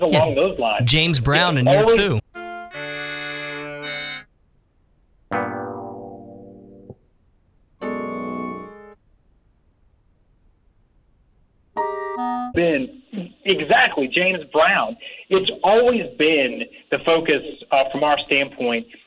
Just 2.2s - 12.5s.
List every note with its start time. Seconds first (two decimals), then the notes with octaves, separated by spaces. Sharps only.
2.35 A3 F4
2.74 D3 D4 F#4 G#4
3.84 G#3 C4 F#5
5.31 G2 A#2 G3 B3
7.82 B1 F#2 G#3 B3 A4 D5 C#6
11.76 G4 G#4 D#5 A#5
12.17 B3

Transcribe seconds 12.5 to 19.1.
Been, exactly, James Brown. It's always been the focus uh, from our standpoint